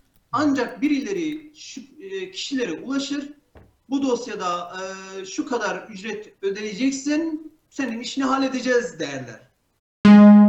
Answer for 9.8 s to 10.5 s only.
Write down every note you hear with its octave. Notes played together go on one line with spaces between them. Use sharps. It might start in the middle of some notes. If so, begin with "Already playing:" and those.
G#3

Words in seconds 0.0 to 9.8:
Ancak birileri şu, e, kişilere ulaşır, bu dosyada e, şu kadar ücret ödeyeceksin, senin işini halledeceğiz derler.